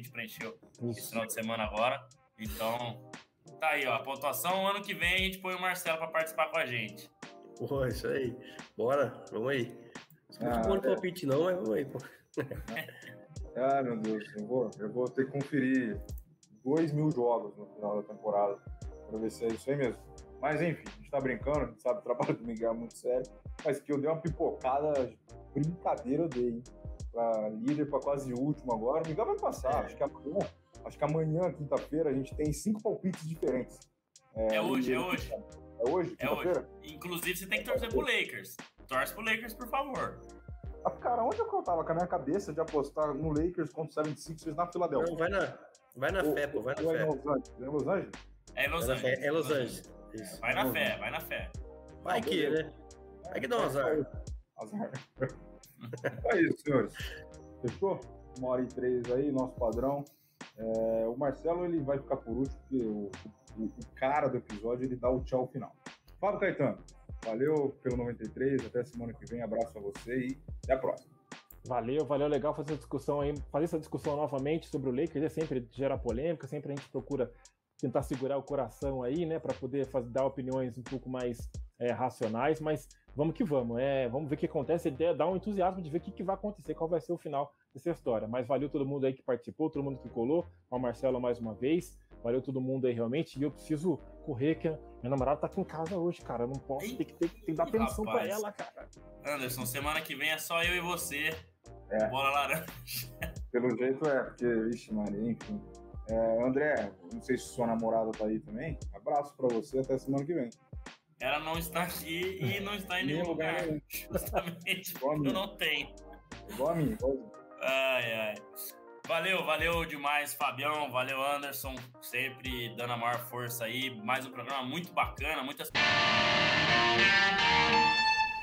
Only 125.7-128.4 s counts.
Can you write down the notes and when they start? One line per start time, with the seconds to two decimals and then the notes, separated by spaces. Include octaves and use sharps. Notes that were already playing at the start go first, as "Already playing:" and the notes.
125.76 D#2 D4
126.68 A#2
126.99 G3
127.39 D#2 A#3
127.73 A5